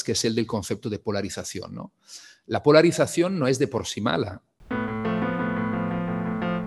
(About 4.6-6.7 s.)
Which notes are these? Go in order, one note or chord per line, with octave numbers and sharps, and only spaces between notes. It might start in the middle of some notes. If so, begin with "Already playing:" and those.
A2 B3
A2
F3 A3
F3 B3
A2 B3
A2
F3
F3
A2
A2
F3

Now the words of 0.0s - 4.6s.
que es el del concepto de polarización. ¿no? La polarización no es de por sí mala